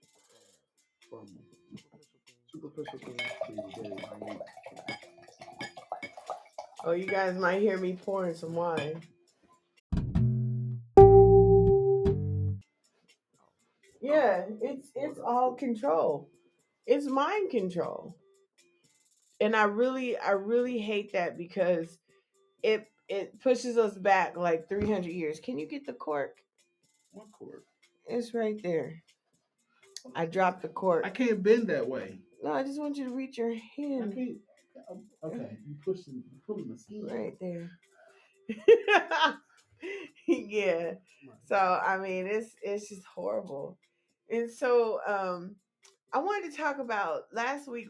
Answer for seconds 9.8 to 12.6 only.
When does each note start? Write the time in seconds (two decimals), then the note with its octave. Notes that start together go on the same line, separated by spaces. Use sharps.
9.92 D1 C3
10.15 B2 A3
10.97 A1 F3 G4
11.67 C3
12.05 G2 D3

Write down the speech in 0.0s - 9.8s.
from Superficial things. to very minute. Oh, you guys might hear me pouring some wine.